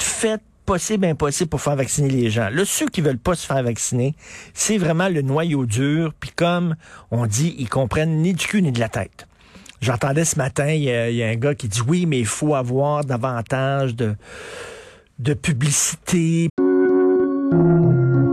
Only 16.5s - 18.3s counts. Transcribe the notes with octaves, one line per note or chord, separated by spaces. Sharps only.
C#4 F#4
C#4
C#4
E3 F4
C3
C#4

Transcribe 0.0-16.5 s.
fait possible, impossible pour faire vacciner les gens. Là, ceux qui veulent pas se faire vacciner, c'est vraiment le noyau dur. Puis comme on dit, ils comprennent ni du cul ni de la tête. J'entendais ce matin, il y, a, un gars qui dit oui, mais il faut avoir davantage de de publicité